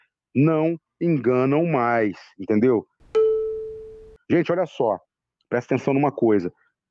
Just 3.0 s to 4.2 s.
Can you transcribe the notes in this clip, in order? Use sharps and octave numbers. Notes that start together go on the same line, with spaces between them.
A4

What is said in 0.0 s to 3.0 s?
Não enganam mais, entendeu?